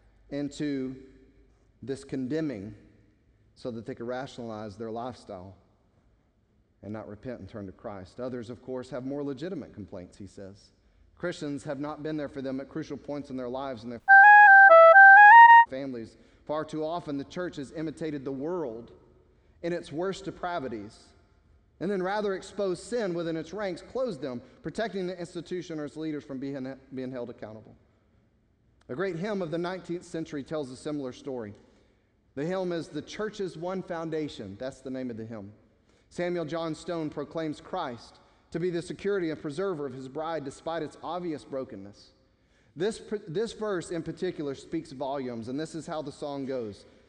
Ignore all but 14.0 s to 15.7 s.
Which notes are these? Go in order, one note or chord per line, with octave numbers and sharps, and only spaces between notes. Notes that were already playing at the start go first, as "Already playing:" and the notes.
G5
G#5
G5
E5
G5
G#5
A#5
A#5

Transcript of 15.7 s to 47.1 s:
families. Far too often, the church has imitated the world in its worst depravities, and then rather expose sin within its ranks, close them, protecting the institution or its leaders from being, being held accountable. A great hymn of the 19th century tells a similar story. The hymn is The Church's One Foundation. That's the name of the hymn. Samuel John Stone proclaims Christ to be the security and preserver of his bride despite its obvious brokenness. This, this verse in particular speaks volumes, and this is how the song goes.